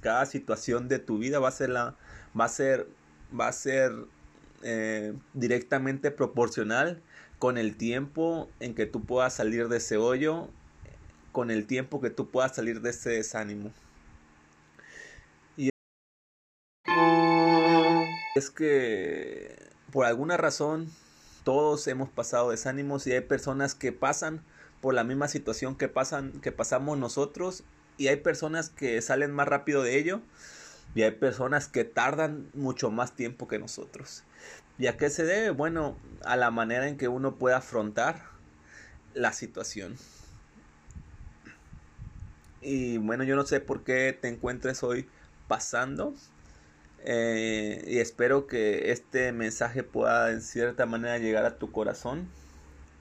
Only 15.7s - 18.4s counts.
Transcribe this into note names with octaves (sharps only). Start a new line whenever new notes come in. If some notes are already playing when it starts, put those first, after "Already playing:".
E3 F4 A5 C#7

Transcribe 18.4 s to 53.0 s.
es que por alguna razón todos hemos pasado desánimos y hay personas que pasan por la misma situación que pasan que pasamos nosotros y hay personas que salen más rápido de ello y hay personas que tardan mucho más tiempo que nosotros. ¿Y a qué se debe? Bueno, a la manera en que uno puede afrontar la situación. Y bueno, yo no sé por qué te encuentres hoy pasando. Eh, y espero que este mensaje pueda en cierta manera llegar a tu corazón.